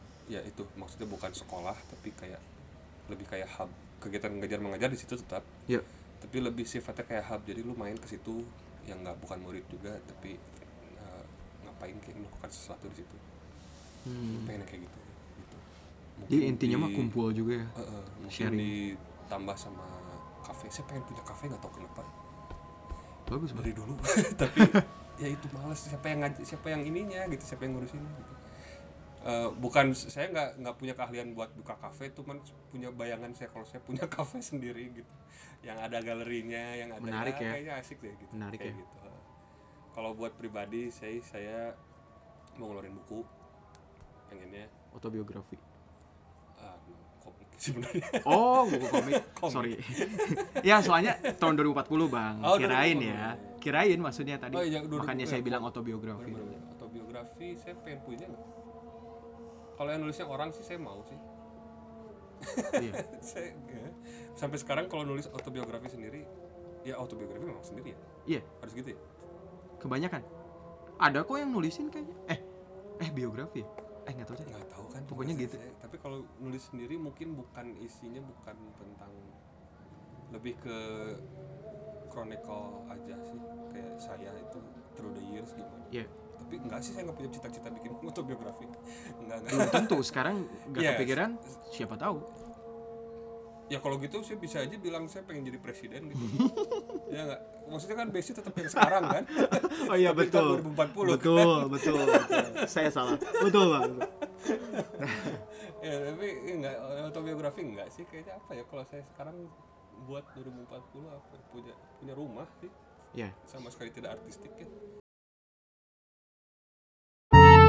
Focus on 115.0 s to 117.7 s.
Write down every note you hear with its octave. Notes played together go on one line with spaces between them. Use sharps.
F2 C#3 A4 A#5